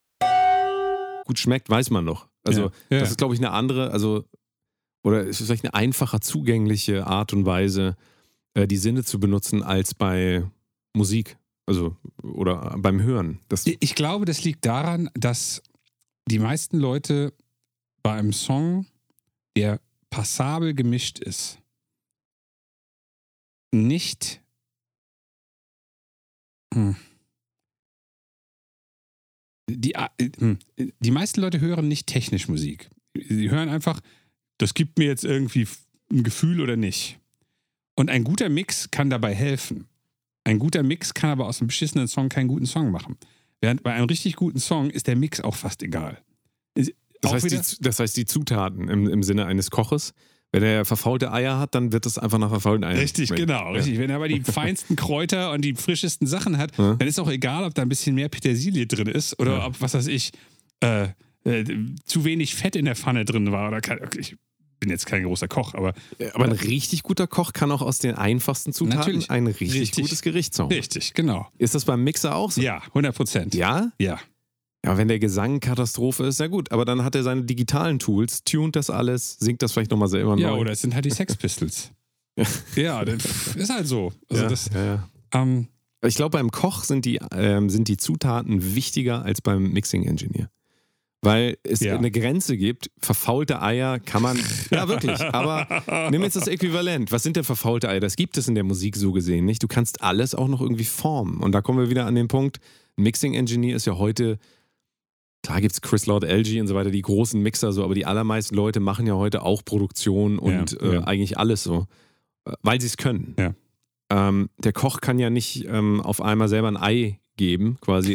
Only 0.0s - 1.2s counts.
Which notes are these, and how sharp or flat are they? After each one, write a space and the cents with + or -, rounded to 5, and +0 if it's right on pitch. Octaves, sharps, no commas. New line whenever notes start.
G4 +0 F#5 +0